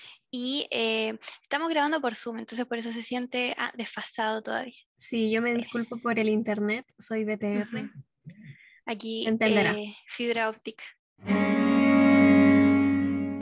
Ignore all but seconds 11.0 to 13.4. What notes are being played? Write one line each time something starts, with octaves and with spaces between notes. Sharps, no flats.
G2 G#3 A#3 C#4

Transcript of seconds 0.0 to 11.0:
Y eh, estamos grabando por Zoom, entonces por eso se siente ah, desfasado todavía. Sí, yo me disculpo por el internet, soy BTR. Aquí Entenderá. eh, fibra óptica